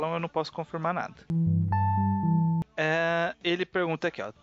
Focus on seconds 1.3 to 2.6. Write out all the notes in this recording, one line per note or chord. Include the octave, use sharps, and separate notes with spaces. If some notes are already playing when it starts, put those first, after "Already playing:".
Already playing: E3
G2
G2 A5
G3
E3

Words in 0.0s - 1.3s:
falam. eu não posso confirmar nada.